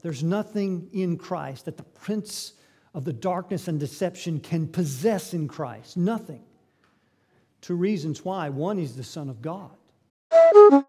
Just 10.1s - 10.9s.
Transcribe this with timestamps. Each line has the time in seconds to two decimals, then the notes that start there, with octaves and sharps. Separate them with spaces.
10.32 E5
10.53 G#4
10.70 C#4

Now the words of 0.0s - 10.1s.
There's nothing in Christ that the prince of the darkness and deception can possess in Christ. Nothing. Two reasons why. One, he's the Son of God,